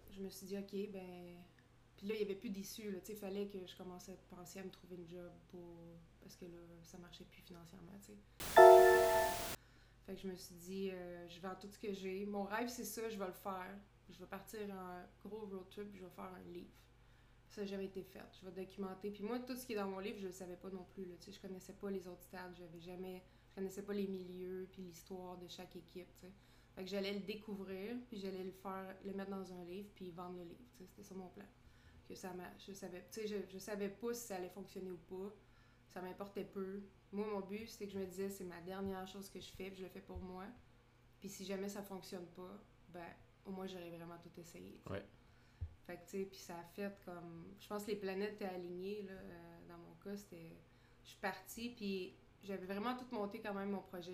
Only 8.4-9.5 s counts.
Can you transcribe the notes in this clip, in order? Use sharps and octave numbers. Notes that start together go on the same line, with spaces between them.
F#4 A#4 E5 F5 A5 A6